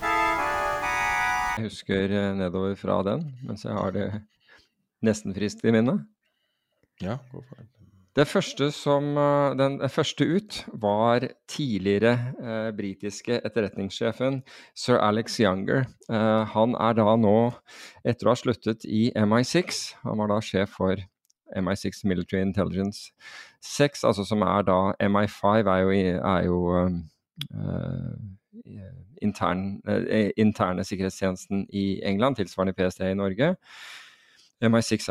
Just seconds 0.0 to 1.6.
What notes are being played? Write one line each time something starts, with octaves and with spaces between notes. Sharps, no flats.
E4 G#4 A4 E5 F5 A5
D4 F#4 G#4 D5 G#5
F#5 G#5 A#5 B5 D6 D#6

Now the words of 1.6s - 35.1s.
jeg husker nedover fra den, mens jeg har det nesten friskt i minnet. Ja, gå for det. Det første som, eh, den første ut var tidligere eh, britiske etterretningssjefen sir Alex Younger. Eh, han er da nå, etter å ha sluttet i MI6, han var da sjef for MI6 Military Intelligence 6, altså som er da MI5 er jo, er jo eh, eh, intern, eh, interne sikkerhetstjenesten i England, tilsvarende PST i Norge. MI6